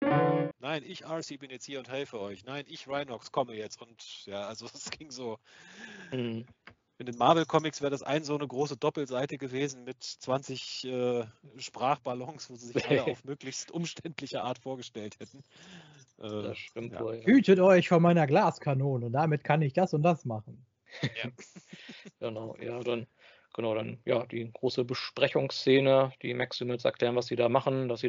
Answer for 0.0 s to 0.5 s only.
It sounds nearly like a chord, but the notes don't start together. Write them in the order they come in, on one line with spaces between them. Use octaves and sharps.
C#4 D4 D3 E3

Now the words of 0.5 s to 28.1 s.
Nein, ich RC bin jetzt hier und helfe euch. Nein, ich Rhinox komme jetzt und ja, also es ging so. Mhm. In den Marvel Comics wäre das ein so eine große Doppelseite gewesen mit 20 äh, Sprachballons, wo sie sich alle auf möglichst umständliche Art vorgestellt hätten. Äh, das stimmt ja. wohl. Hütet euch vor meiner Glaskanone, damit kann ich das und das machen. Ja. genau, ja, dann, genau, dann, ja, die große Besprechungsszene, die Maximals erklären, was sie da machen, dass sie